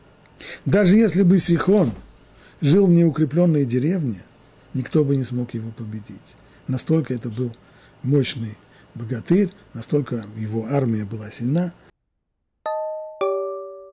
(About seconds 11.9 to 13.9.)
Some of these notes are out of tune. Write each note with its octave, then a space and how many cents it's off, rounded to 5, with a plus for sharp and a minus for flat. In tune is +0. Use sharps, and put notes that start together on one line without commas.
D#5 +5 A5 +0
G4 +0 C#5 +45 D6 +0